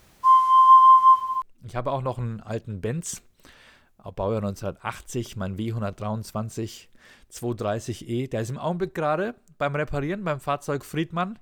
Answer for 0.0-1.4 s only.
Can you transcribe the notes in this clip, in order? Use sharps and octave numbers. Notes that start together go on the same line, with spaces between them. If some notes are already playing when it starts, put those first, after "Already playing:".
C6